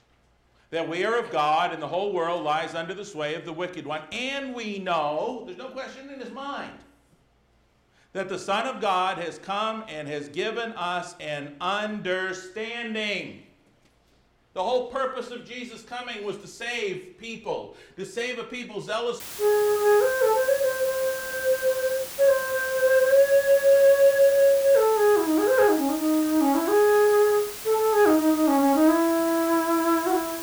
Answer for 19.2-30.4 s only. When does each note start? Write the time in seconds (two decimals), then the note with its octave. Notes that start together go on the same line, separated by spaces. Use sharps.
19.39 G#4
19.80 G#4
20.01 C5
20.22 A4
20.35 C5
20.48 C#5
20.62 C5
20.83 C5
22.19 C#5
22.28 C5
23.10 C#5
24.35 C#5
24.62 C#5
24.75 A4
24.96 G#4
25.16 E4
25.27 D#4
25.38 G#4
25.47 C5
25.58 G#4
25.69 D#4
25.79 C#4
25.89 D#4
25.99 D#4
26.41 C#4
26.55 E4
26.68 G#4
27.65 A4
27.78 A4
27.93 G#4
28.06 D#4
28.19 D#4
28.34 D#4
28.47 C#4
28.61 C#4
28.75 D#4
28.88 E4
30.06 F#4
30.12 E4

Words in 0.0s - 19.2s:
that we are of God and the whole world lies under the sway of the wicked one. And we know, there's no question in his mind, that the Son of God has come and has given us an understanding the whole purpose of Jesus coming was to save people, to save a people zealous